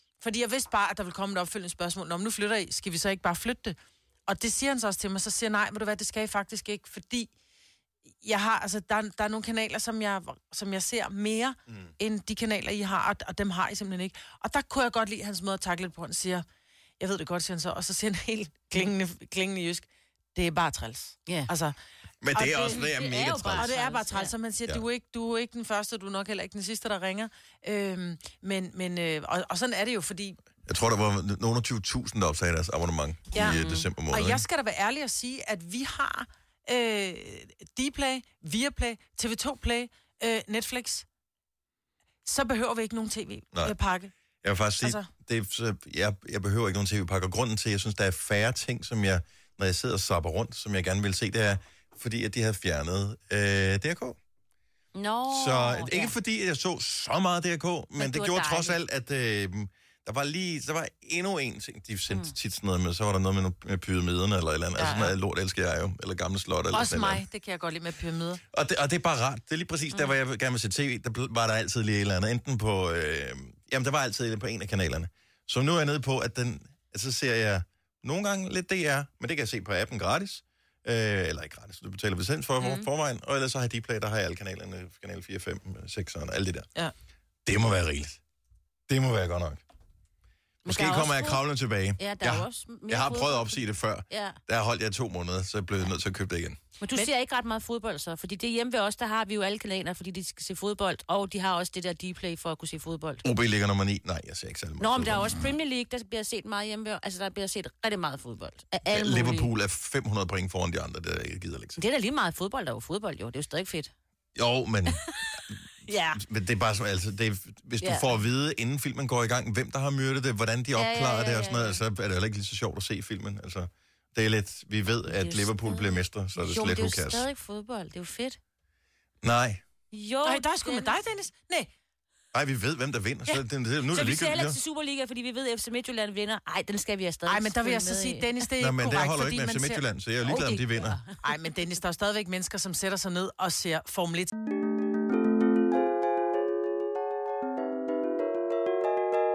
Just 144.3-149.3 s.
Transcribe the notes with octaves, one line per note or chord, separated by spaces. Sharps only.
A3
D4 G4
A3
D4 G4
A3
C4 F4 A4
A3
C4 F4 A4
F4
G#4 C5 F5 G#5
F4
G#4 C5 F5 G#5
F4
G#4 C#5
F4
G#4 C#5
G#4
C#5 F#5 A5
G#4
C#5 F#5 A5
C4
D#4 G4 B4 E5
C4
D#4 G4 B4 E5
F4
A#4 C#5 E5
F4
A#4 C#5 E5
F#4
A#4 D#5 G#5
F#4
A#4 D#5 G#5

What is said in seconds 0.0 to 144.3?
Fordi jeg vidste bare, at der ville komme et opfølgende spørgsmål. Når nu flytter I, skal vi så ikke bare flytte det? Og det siger han så også til mig. Så siger nej, ved du hvad, det skal I faktisk ikke, fordi jeg har, altså, der, der er nogle kanaler, som jeg, som jeg ser mere, mm. end de kanaler, I har, og, og dem har I simpelthen ikke. Og der kunne jeg godt lide hans måde at takle det på. Han siger, jeg ved det godt, siger han så, og så siger han helt klingende, klingende jysk, det er bare træls. Ja. Altså, Men Og det er det- også det er det er mega jo bare- og det er bare træls, så man siger, Ja. du, er ikke, du er ikke den første, du er nok heller ikke den sidste, der ringer. Øhm, men, men, øh, og, og sådan er det jo, fordi... Jeg tror, der var nogle af 20.000, der opsagde deres abonnement Ja. i uh, december måned. Og jeg skal da være ærlig at sige, at vi har øh, Dplay, Viaplay, TV2 Play, øh, Netflix. Så behøver vi ikke nogen tv-pakke. Jeg vil faktisk sige, altså... Altså- det er, så jeg, jeg behøver ikke nogen tv-pakke. Og grunden til, at jeg synes, der er færre ting, som jeg, når jeg sidder og sapper rundt, som jeg gerne vil se, det er, fordi at de har fjernet øh, DRK. Nå, Så ikke ja. fordi, at jeg så så meget DRK, men, men det gjorde trods alt, dejligt. at øh, der var lige, der var endnu en ting, de sendte mm. tit sådan noget med, så var der noget med, med pyramiderne eller eller andet. Ja, Ja, altså noget lort elsker jeg jo, eller gamle slot eller Også sådan mig, det kan jeg godt lide med pyramider. Og det, og det er bare rart. Det er lige præcis der, hvor jeg gerne vil se tv. Der var der altid lige et eller andet. Enten på... Øh, jamen, der var altid på en af kanalerne. Så nu er jeg nede på, at den... så ser jeg nogle gange lidt DR, men det kan jeg se på appen gratis. Øh, eller ikke gratis, du betaler licens for mm. forvejen. Og ellers så har jeg Dplay, der har jeg alle kanalerne. Kanal 4, 5, 6 og alt det der. Ja. Det må være rigeligt. Det må være godt nok. Måske er kommer jeg kravlende tilbage. Ja, der er jeg, jo også jeg har prøvet at opsige det før. Ja. Der holdt jeg to måneder, så blev jeg nødt til at købe det igen. Men du Men... ser ikke ret meget fodbold så, fordi det hjemme ved os, der har vi jo alle kanaler, fordi de skal se fodbold, og de har også det der Dplay for at kunne se fodbold. OB ligger nummer 9. Nej, jeg ser ikke særlig meget Nå, men der er fodbold. også Premier League, der bliver set meget hjemme ved, altså der bliver set rigtig meget fodbold. Af alle mulige. Liverpool er 500 point foran de andre, der jeg gider ikke se. Det er da lige meget fodbold, der er jo fodbold, jo. Det er jo stadig fedt. Jo, men, Ja. men det er bare sådan, altså, det er, hvis du Ja. får at vide, inden filmen går i gang, hvem der har myrdet det, hvordan de ja, opklarer ja, det og sådan noget, ja. så er det heller ikke lige så sjovt at se filmen. Altså, det er lidt, vi ved, at jo Liverpool stadig- bliver mestre, så er det jo, slet det er jo stadig fodbold. Det er jo fedt. Nej, Jo, Nej, der er sgu med dig, Dennis. Nej, Ej, vi ved, hvem der vinder, så det, det, nu er Så det vi ser heller ligegyldigt. ikke til Superliga, fordi vi ved, at FC Midtjylland vinder. Ej, den skal vi have stadig Nej, men der vil jeg så sige. Dennis, det er Nå, men det korrekt, holder fordi ikke med FC ser... Midtjylland, så jeg er jo ligeglad, Jo, om de det vinder. Nej, men Dennis, der er stadigvæk mennesker, som sætter sig ned og ser Formel 1,